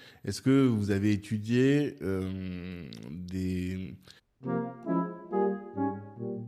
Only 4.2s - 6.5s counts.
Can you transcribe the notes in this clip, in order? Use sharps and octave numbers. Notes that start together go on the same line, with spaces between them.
C3 F3 A#3
F3 G#3 C#4 E4
G3 A#3 F4 G#4
G#2 G3 C#4
A#2 G3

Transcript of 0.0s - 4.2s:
Est-ce que vous avez étudié euh, des